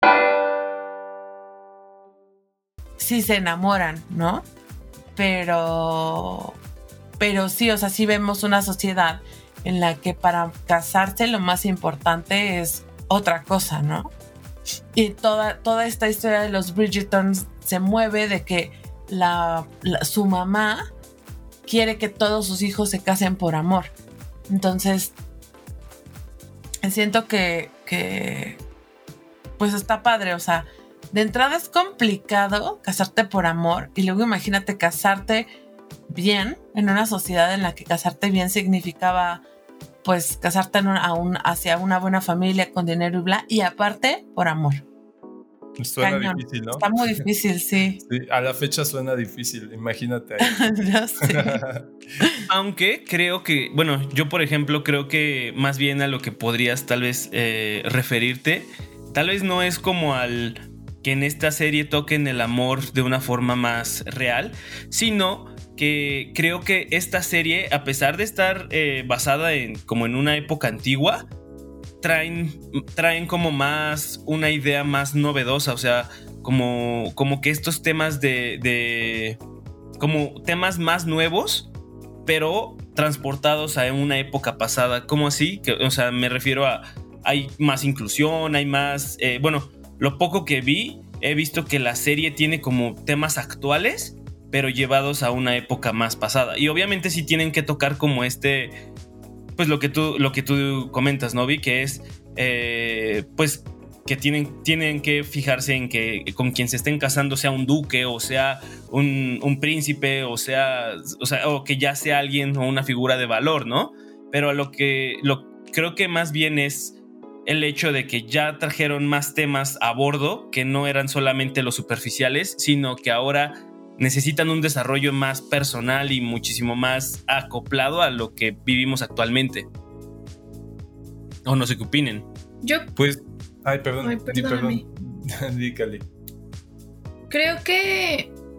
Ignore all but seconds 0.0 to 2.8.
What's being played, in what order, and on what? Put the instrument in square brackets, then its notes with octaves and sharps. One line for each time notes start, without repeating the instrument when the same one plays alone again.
[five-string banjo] G3 D4 B4